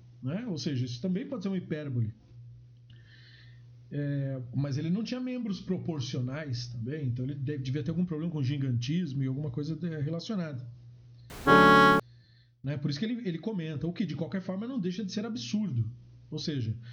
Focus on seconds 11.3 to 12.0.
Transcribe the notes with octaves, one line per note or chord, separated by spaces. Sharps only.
D3 F#3 A3 C#4